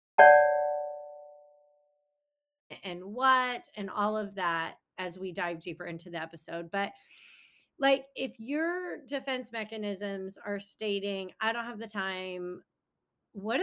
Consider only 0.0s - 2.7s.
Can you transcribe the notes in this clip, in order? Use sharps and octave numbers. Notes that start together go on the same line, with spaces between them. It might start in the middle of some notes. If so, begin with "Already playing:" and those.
C#5 D5 F#5 A5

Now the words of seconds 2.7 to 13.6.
and what and all of that as we dive deeper into the episode. But like if your defense mechanisms are stating, I don't have the time, what